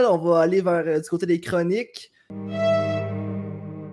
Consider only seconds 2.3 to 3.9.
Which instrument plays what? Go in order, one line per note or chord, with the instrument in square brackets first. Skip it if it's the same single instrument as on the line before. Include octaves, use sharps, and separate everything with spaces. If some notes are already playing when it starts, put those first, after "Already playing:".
Already playing: [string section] G#2 D#3 G3
E5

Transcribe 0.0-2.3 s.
On va aller vers euh, du côté des chroniques.